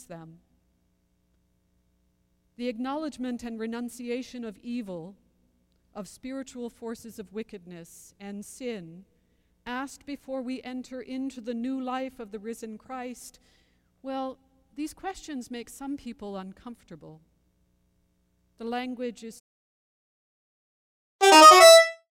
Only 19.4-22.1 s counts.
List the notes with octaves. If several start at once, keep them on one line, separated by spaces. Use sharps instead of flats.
G4
D#4
D#5
F#4
E5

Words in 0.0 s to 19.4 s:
them? The acknowledgement and renunciation of evil, of spiritual forces of wickedness and sin, asked before we enter into the new life of the risen Christ, well, these questions make some people uncomfortable. The language is